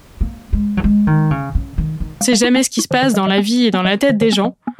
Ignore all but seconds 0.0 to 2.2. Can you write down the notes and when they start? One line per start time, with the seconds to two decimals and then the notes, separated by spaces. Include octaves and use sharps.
0.21 A#3
0.53 G#3
0.77 F#3
0.84 G#3
1.07 D#3
1.31 C#3
1.55 C#3
1.78 D#3
2.00 D#3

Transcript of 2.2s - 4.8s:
sait jamais ce qui se passe dans la vie et dans la tête des gens,